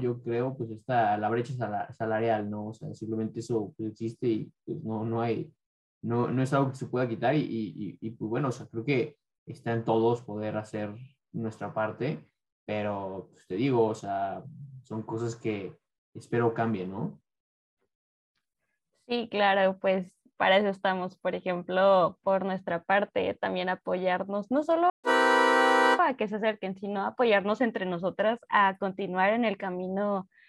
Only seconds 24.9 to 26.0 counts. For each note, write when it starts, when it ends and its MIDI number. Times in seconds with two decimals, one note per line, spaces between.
25.06 25.94 60
25.06 25.94 64
25.06 25.94 67
25.06 25.94 70
25.06 25.94 71
25.06 25.94 83